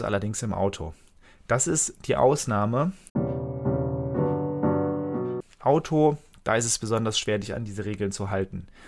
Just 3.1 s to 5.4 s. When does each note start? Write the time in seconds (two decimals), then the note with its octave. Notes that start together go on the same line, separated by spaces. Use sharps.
3.15 E1 E2 C#3 G3
3.65 E1 E2 C#3 G3
4.14 G2 D3 F#3 B3 F#4
4.63 G2 D3 F#3 B3 F#4
5.12 B2 F#3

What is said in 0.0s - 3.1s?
allerdings im Auto? Das ist die Ausnahme.